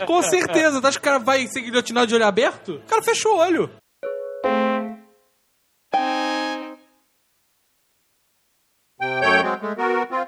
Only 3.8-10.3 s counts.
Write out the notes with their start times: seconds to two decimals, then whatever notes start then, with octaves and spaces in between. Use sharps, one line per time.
4.03 G#4 B4 C#5
4.44 A3 C4 G#4 C5 F5
5.94 C4 D#4 G5 G#5
9.01 C3 G5
9.21 F#2 A3 C#5 G5 G6
9.42 F#3 G#3 C4
9.62 G#3 A3
9.78 B3 F#4 A#4
10.11 C4 F4